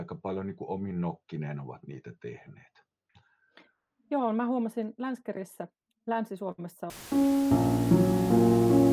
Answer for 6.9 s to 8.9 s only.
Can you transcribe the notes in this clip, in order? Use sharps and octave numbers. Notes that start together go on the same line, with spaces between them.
C#4
A#1
F#3
A#2
C#4